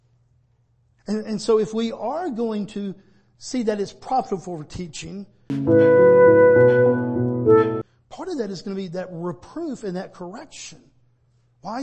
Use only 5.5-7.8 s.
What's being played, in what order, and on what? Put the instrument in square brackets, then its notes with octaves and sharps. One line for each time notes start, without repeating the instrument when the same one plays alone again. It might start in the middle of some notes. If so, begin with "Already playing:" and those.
Already playing: [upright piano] C#3 A3
[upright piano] A2 [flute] B4
[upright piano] F#3
A2
B2
B3
B2
[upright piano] A2 [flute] A4